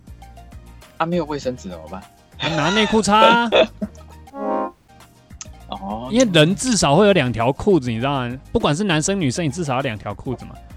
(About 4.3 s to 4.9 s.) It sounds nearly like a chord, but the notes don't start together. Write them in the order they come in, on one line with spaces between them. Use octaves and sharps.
C#4 G#3 C4 D#4 F4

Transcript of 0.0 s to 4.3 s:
啊，没有卫生纸怎么办？拿内裤擦、啊，